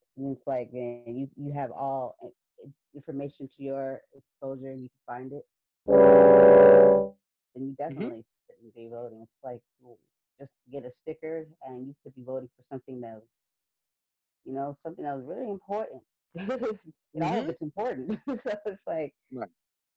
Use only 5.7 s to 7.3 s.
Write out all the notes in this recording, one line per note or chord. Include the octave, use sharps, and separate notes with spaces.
D2 C#3 G3 C#4 B4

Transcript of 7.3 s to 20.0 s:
then you mm-hmm. definitely mm-hmm. shouldn't be voting. It's like just get a sticker and you could be voting for something that, you know, something that was really important. you know, mm-hmm. it's important. so it's like, right.